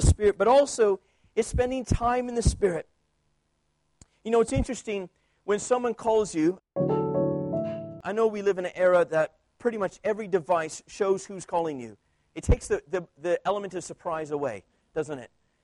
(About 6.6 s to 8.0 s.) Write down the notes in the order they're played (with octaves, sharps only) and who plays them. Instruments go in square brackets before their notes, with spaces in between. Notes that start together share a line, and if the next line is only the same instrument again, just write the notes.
[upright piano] E2 D3 F#3 C#5
A4
E2 D3 F#3 C#5
A2 E3 E5